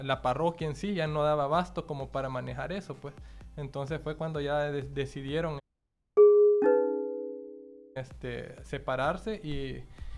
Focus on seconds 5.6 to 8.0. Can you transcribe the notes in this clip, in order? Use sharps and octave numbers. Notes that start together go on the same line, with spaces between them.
G#4
C#4 D#4 B4